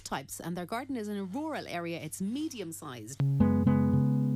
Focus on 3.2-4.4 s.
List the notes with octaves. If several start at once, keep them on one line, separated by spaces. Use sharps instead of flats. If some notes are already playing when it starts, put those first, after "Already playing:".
Already playing: C#3
F#2 G#3 B3
C#3 G#3 B3
C#3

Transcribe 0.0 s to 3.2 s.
types, and their garden is in a rural area. It's medium sized.